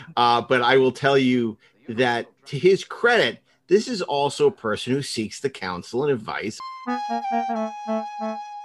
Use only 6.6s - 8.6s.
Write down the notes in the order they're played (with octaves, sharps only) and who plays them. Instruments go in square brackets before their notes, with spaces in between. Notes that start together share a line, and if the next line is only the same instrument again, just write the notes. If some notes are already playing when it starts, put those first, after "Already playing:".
Already playing: [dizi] C6
[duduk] B3 [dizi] G#5
[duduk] A#3
[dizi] G#5
G5
[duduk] A#3
A#3
[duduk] A3 [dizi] G#5
[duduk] A3
A3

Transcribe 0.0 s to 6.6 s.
Uh, but I will tell you that to his credit, this is also a person who seeks the counsel and advice